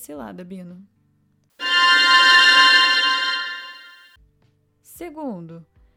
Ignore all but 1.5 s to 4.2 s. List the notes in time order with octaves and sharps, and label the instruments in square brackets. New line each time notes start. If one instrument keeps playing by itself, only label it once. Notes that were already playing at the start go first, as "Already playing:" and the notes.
[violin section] C6 F6 G6 A6 A#6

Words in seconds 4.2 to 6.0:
Segundo,